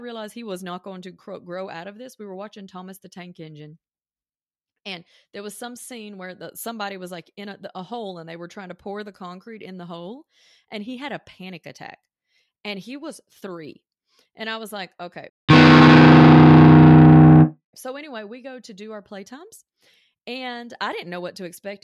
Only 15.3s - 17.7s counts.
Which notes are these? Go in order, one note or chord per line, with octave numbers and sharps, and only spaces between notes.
D#3 B3